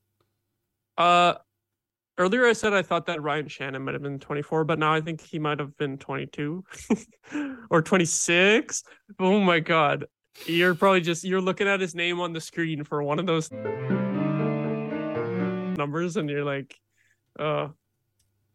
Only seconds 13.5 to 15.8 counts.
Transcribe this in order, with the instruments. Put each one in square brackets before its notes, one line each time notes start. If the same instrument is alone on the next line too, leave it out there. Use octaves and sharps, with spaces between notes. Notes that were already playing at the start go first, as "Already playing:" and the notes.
Already playing: [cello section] A2 [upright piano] C4
[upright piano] A4
[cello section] C3
[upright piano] G3
[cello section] D3 [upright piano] D#4
[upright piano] A3
A3
[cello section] D#3 [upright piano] D4
[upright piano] A#2
[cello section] F#3
[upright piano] D4